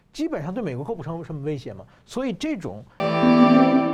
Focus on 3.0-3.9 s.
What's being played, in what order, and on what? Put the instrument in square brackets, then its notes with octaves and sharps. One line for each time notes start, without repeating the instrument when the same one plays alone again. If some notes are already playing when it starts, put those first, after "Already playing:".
Already playing: [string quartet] E3 A3 E4 G4 D5
[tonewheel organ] B3
C4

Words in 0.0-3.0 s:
基本上对美国构不成什么威胁嘛。所以这种